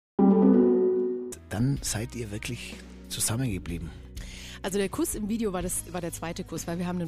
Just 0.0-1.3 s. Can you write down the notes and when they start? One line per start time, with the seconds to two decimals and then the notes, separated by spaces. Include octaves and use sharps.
0.19 G3
0.30 A4
0.42 B3
0.54 F#4